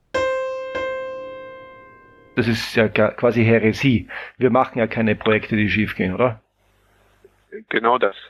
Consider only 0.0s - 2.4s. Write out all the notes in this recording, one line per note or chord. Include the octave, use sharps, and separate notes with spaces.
C5
C5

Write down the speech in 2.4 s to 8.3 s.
das ist ja quasi Häresie. Wir machen ja keine Projekte, die schiefgehen, oder? Genau das.